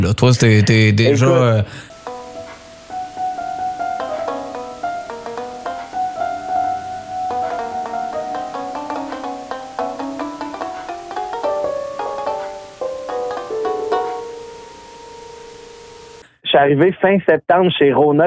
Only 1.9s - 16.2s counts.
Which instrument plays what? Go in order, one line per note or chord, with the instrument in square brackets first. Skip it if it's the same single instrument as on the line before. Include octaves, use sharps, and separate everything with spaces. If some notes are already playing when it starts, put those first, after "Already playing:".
Already playing: [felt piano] E5
[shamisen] B3
[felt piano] E5
F#5
F#5
F5
F#5
F5
[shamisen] C4 [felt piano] E5
[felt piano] D#5
E5
[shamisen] B3 C#4
B3
[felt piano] F5
[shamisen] A#3
A#3
B3
[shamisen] C4 [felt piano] F5
[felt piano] F#5
E5
F5
F#5
F5
F#5
[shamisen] B3 [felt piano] F#5
[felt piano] E5
[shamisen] B3 [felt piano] F5
[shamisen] A#3
[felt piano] F#5
[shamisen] A#3
[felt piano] F5
[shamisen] A#3 [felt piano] D#5
[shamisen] C4
B3 C#4
C4 D4
D4
C#4 D#4
C4
B3 C#4
C4
[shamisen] B3 C#4 [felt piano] E5
[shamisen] C#4 D#4
D4 E4
D4 E4
G4
E4 F#4
F4 G4
G4
F#4 G#4
A#4
[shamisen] G4 A4 [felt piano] D5
[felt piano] C#5
[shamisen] G#4 A#4
[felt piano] C#5
[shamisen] G#4
[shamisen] G4 A4 [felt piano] D5
[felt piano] C5
[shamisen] F#4 G#4 [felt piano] B4
[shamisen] G#4
F4 G4
[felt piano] A4
[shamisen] E4 F#4 [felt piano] G#4
[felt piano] A4
[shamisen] E4 F#4 [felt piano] A#4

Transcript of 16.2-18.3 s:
Euh, Je suis arrivé fin septembre chez Ronut.